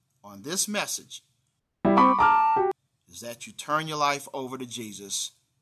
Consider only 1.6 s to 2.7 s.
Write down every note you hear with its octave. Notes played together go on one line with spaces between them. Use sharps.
G3 E4
C4 B5 C#6 D6
A5 A#5 D6 F6
F#4 G4